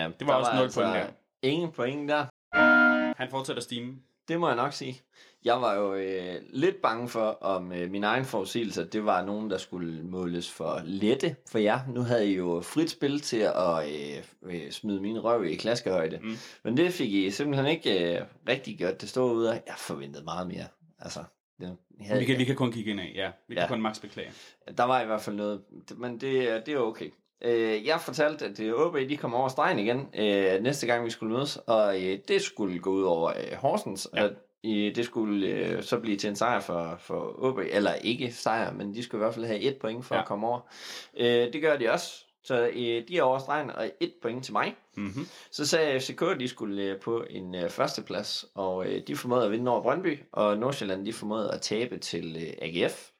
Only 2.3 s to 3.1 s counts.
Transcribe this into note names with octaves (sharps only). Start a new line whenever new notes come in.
B3 D#4 F5